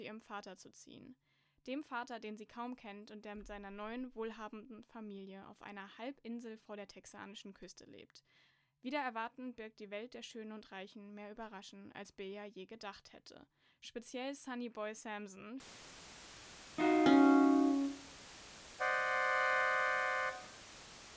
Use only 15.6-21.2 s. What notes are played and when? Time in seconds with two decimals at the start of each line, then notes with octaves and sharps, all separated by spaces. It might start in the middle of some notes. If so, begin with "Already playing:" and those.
16.78 D#4 F4 F#4
17.06 C#4
18.80 C5 D5 D#5 F#5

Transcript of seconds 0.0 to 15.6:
zu ihrem Vater zu ziehen. Dem Vater, den sie kaum kennt und der mit seiner neuen, wohlhabenden Familie auf einer Halbinsel vor der texanischen Küste lebt. Wieder erwarten birgt die Welt der Schönen und Reichen mehr Überraschen, als Bea je gedacht hätte. Speziell Sunny Boy Samson